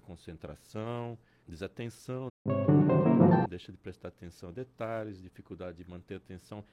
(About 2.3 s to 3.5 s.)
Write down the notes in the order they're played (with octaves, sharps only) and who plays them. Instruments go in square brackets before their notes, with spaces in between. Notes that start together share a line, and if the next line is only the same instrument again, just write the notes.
[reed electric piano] G#2 C3 C#5
G2 D3 E3 F#3 D4 F#4
C#2 C3 D#3 F#3 C5
A#3 C#4 E4 A#4
G#2 C3 E3 F3 G3 F#4
C2 G5 A5